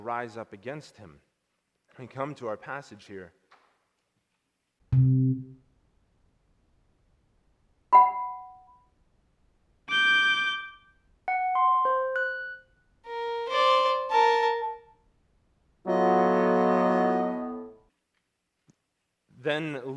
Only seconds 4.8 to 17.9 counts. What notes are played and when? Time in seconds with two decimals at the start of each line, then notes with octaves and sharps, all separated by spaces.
4.93 C3
7.93 F#5 B5
9.89 D6 G6
11.28 F#5
11.55 C6
11.85 C5
12.16 F#6
13.07 A#4
13.48 C5 D5
14.10 A#4 A5
15.87 A2 F#3 B3 F4 D#5